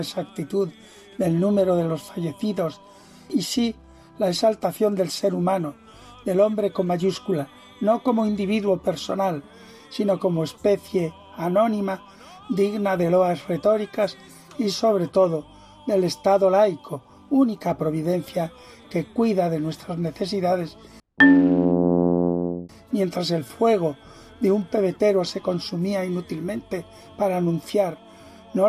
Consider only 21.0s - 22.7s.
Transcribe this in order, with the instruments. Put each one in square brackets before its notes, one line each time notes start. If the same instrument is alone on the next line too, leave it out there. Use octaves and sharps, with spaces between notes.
[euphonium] F2 [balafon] C#4